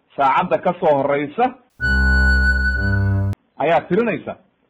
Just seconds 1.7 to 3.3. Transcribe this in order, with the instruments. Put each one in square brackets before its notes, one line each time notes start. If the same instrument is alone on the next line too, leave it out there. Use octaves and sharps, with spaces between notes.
[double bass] C2 [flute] F#6
[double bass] G2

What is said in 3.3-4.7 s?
ayaa tirinaysa.